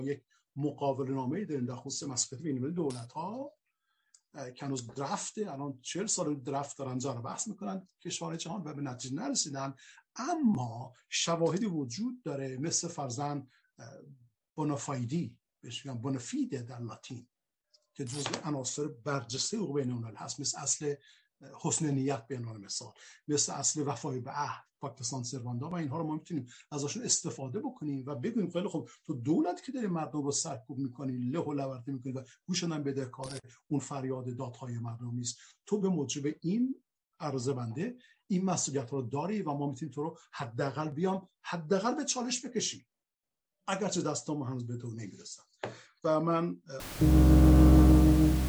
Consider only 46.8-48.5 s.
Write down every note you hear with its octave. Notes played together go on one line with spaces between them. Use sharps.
C2 D#3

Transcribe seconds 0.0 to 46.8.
یک مقابل نامه داریم در خصوص مسئولیت بین دولت ها که هنوز درفته الان چهل سال درفت دارن رو بحث می‌کنن کشور جهان و به نتیجه نرسیدن. اما شواهدی وجود داره مثل فرزن بونافایدی بهش میگن بونافیده در لاتین. که جزء عناصر برجسته حقوق بین هست مثل اصل حسن نیت به عنوان مثال مثل اصل وفای به عهد پاکستان سرواندا و اینها رو ما می‌تونیم ازشون استفاده بکنیم و بگوییم خیلی خب تو دولت که داری مردم رو سرکوب می‌کنی له و لورده می‌کنی و گوش بده بدهکار اون فریاد دادهای مردم نیست. تو به موجب این عرضه بنده این مسئولیت رو داری و ما می‌تونیم تو رو حداقل بیام حداقل به چالش بکشیم. اگرچه دستام هنوز به تو نمی‌رسن. و من